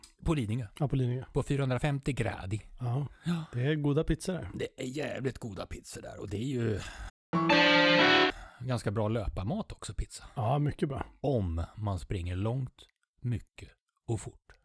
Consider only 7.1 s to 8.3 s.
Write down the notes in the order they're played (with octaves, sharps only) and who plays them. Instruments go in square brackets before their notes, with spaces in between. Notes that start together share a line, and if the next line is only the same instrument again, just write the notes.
[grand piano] E3 C#6
[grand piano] D4 [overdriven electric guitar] C5 A5
[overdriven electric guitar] E4 F#4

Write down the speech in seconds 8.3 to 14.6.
ganska bra löparmat också, pizza. Ja, mycket bra. Om man springer långt, mycket och fort.